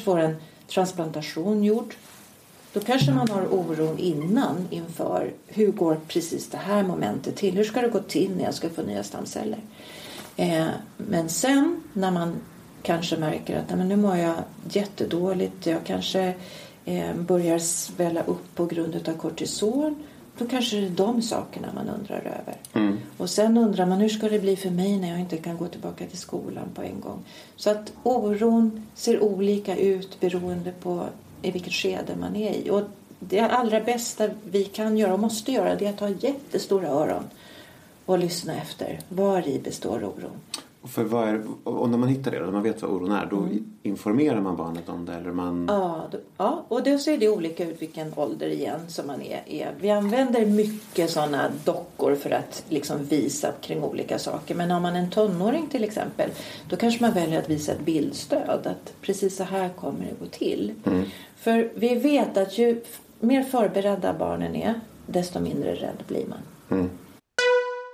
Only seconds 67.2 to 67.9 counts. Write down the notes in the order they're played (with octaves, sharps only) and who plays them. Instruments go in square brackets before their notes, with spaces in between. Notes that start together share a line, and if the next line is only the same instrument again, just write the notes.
[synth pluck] B4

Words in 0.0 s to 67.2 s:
får en transplantation gjord. Då kanske man har oron innan inför hur går precis det här momentet till? Hur ska det gå till när jag ska få nya stamceller? Eh, men sen när man kanske märker att "Nej, men nu mår jag jättedåligt. Jag kanske eh, börjar svälla upp på grund av kortison. då kanske det är de sakerna man undrar över. Och sen undrar man hur ska det bli för mig när jag inte kan gå tillbaka till skolan på en gång. Så att oron ser olika ut beroende på i vilket skede man är i. Och det allra bästa vi kan göra och måste göra det är att ha jättestora öron och lyssna efter. Var i består oron? För vad är, och när man hittar det, när man vet vad oron är, då informerar man barnet om det? Eller man... Ja, då, ja, och då ser det olika ut vilken ålder igen som man är, är. Vi använder mycket sådana dockor för att liksom visa kring olika saker. Men har man en tonåring till exempel, då kanske man väljer att visa ett bildstöd. Att precis så här kommer det gå till. För vi vet att ju mer förberedda barnen är, desto mindre rädd blir man.